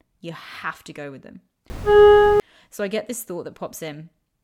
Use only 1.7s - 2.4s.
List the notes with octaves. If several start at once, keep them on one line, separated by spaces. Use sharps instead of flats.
G#4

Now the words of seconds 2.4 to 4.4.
So I get this thought that pops in